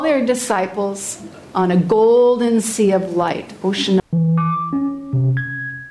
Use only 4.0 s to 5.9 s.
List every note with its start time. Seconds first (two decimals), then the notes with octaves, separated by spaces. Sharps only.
4.13 E3
4.37 D6
4.73 C#4
5.13 C3
5.37 G#6